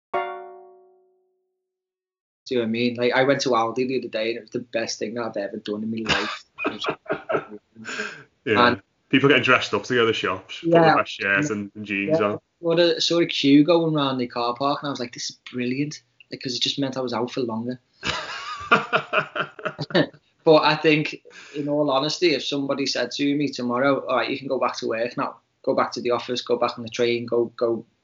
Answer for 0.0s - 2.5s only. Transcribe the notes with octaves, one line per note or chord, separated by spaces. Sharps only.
F#4 D5 F5 A#5 C#6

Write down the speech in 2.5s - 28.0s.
Do you know what I mean? Like I went to Aldi the other day and it was the best thing that I've ever done in my life. Yeah. And- People getting dressed up to go to the shops, put Yeah. a fresh shirt and, and jeans Yeah. on. What a sort of queue going around the car park, and I was like, this is brilliant, because it just meant I was out for longer. But I think, in all honesty, if somebody said to me tomorrow, all right, you can go back to work now, go back to the office, go back on the train, go go